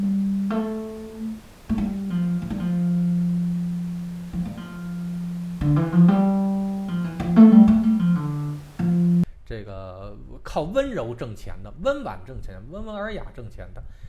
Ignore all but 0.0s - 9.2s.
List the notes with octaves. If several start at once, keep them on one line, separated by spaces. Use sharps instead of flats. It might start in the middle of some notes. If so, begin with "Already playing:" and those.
Already playing: G3
A3
A3
G3
F3
F3
G3
F3
F3
G3
F3
D3
E3
F3
G3
F3
E3
F3
A3
G3
A3
G3
F3
D3
F3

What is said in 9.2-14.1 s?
这个靠温柔挣钱的、温婉挣钱、温文尔雅挣钱的